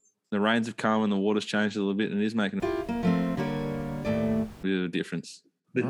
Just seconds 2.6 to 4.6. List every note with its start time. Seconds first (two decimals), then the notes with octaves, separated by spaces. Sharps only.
2.62 E4 F4 G4
2.89 A#3
3.03 F3 A3 C4
3.37 D3 G3 A#3 C#5
4.05 D#2 A2 A3 D5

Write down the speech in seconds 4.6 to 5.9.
a bit of a difference. The, Oh.